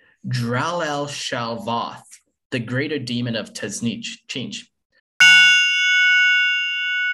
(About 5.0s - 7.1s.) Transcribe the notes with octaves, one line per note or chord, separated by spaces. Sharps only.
F#6 C#7 F7 F#7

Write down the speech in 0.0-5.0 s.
Dralel Shalvoth, the greater demon of Tzeentch,